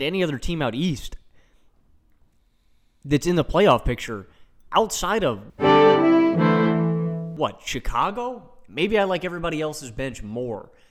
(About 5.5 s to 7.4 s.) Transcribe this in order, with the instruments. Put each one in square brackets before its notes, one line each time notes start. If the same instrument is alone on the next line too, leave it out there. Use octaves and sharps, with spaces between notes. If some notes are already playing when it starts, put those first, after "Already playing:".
[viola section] D3 G3 C4 G4 D5 [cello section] A4
[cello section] E4
[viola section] D3 A3 E4 C5 [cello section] E3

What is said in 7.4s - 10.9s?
what Chicago. Maybe I like everybody else's bench more.